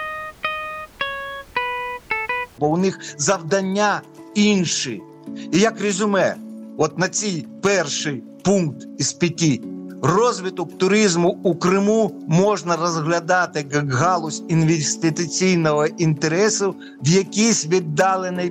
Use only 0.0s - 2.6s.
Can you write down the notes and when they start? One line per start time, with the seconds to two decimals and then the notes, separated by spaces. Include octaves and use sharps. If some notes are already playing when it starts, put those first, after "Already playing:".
Already playing: D#5
0.45 D#5
1.01 C#5
1.57 B4
2.11 A4
2.29 B4